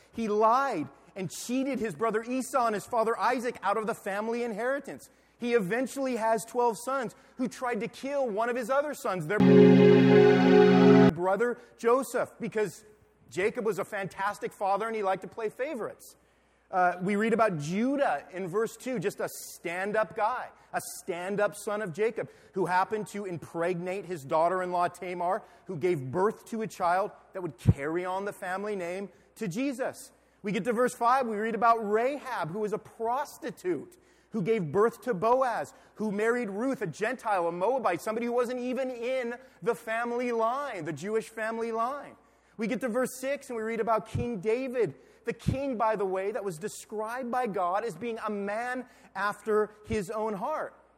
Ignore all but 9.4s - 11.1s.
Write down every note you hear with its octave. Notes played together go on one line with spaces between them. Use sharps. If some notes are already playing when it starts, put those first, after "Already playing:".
Already playing: C3 F#3 C4 G#4
G#4
F#5
F#5
E5